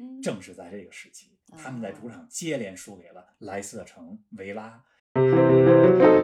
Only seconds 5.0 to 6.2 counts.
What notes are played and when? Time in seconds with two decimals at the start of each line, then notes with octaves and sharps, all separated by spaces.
5.16 C3
5.32 E3 C4
5.49 C3
5.66 E3 C4
5.83 F#3
6.00 C4 D#4 A4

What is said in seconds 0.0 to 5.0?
正是在这个时期，他们在主场接连输给了莱斯特城、维拉、